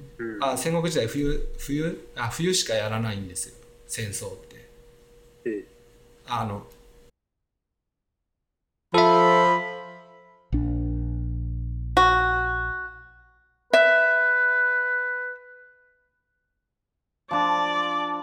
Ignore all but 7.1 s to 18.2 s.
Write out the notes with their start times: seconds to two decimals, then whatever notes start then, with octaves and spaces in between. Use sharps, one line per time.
8.94 F3 A4 E5 B5
10.52 A#1 D4
11.97 F#4
13.73 B4 E5
17.31 F3 D4 D5